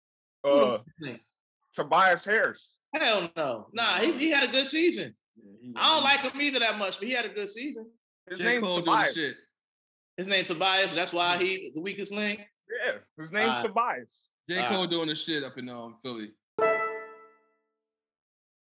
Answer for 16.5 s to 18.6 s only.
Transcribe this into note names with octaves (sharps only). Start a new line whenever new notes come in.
A4 E5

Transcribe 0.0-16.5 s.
Uh weakest link? Tobias Harris. Hell no. Nah, he, he had a good season. Yeah, he- I don't like him either that much, but he had a good season. His J. name's Cole Tobias. shit. His name Tobias. That's why he the weakest link. Yeah, his name's Uh, Tobias. J. Uh, Cole doing the shit up in um Philly.